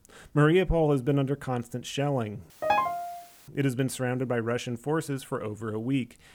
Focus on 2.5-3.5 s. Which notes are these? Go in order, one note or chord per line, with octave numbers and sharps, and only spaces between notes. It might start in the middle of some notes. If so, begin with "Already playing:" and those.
D#5
G#5
C6
F5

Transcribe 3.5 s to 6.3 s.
It has been surrounded by Russian forces for over a week,